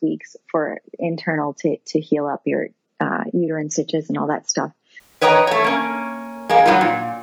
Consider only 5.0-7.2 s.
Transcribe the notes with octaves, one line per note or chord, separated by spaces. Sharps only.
B4 C#5 D#5 G5 A#5
A3 C#5
A#3 C#4
G#3 A#3
F#3 G3 D#4 F4
A#2